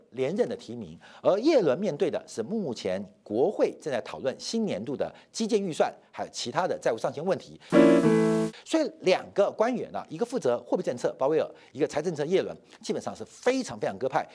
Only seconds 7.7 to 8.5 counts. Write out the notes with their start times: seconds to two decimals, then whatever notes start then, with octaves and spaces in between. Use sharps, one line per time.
7.72 F3 A#3 C#4 D4 E4
8.03 E3 A3